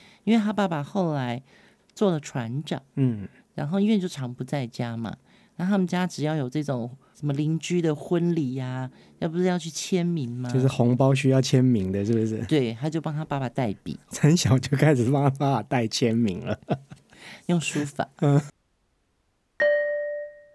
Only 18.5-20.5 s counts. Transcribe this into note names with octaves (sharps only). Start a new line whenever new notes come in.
D5 A#6